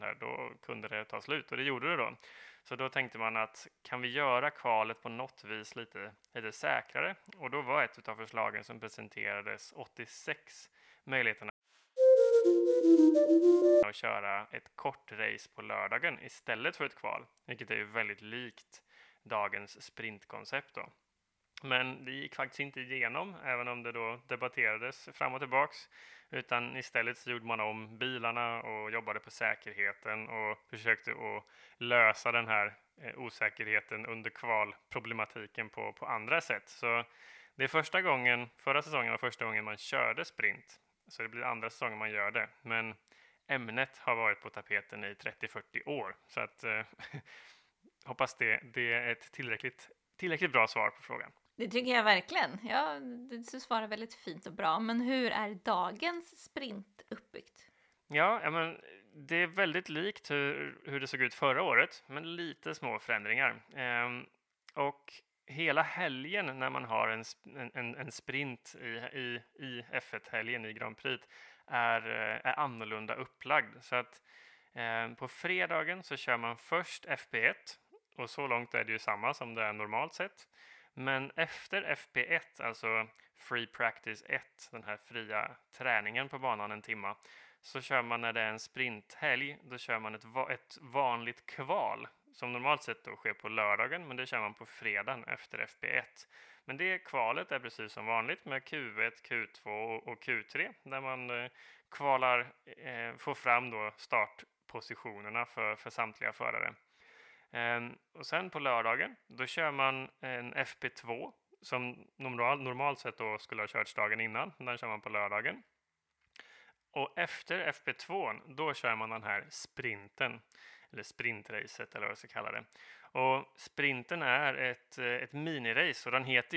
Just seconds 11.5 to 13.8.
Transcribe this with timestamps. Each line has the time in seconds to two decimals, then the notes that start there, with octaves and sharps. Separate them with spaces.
11.98 C5
12.16 A#4
12.33 A#4
12.44 F4
12.66 B4
12.83 E4
12.97 D#4
13.15 D5
13.28 E4
13.41 F4
13.64 D5